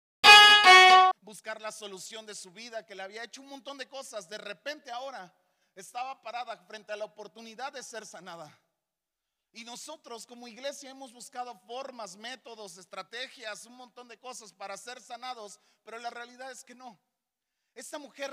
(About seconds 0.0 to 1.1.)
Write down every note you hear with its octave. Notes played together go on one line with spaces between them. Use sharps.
G#4
F#4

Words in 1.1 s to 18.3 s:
buscar la solución de su vida, que le había hecho un montón de cosas, de repente ahora estaba parada frente a la oportunidad de ser sanada. Y nosotros como iglesia hemos buscado formas, métodos, estrategias, un montón de cosas para ser sanados, pero la realidad es que no. Esta mujer